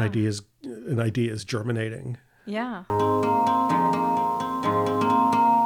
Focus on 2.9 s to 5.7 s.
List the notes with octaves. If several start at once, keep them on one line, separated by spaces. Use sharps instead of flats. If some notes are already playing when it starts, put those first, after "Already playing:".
Already playing: G#2 G#3 D#4
C4
A#3
C4
F2 F3 G#3 D#4
A#3
C4
C4
G#2 F3 G#3 C4
C4
A#3
C4
A#3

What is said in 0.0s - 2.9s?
ideas an idea is germinating Yeah.